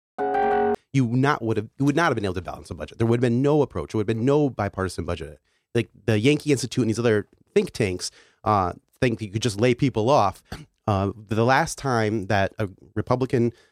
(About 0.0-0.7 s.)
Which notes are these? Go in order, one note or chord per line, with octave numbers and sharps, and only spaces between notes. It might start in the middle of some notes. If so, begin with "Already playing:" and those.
C#3 F#5
G5
A#3
F#5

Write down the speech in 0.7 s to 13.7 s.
you not would have you would not have been able to balance the budget. There would have been no approach. There would have been no bipartisan budget. Like the Yankee Institute and these other think tanks uh, think you could just lay people off. Uh, the last time that a Republican